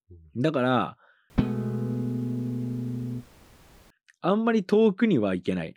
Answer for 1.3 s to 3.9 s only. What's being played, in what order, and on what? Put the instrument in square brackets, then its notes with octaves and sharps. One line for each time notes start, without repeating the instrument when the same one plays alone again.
[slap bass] B2 G#3 A3 B3